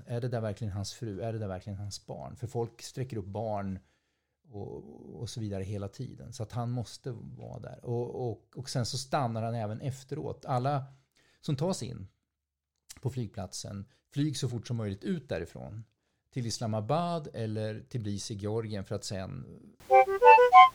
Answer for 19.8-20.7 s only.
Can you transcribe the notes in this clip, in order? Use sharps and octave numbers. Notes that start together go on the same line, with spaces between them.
G4 C5 G5
G4
B4 D5 A5
B4
F#5 C6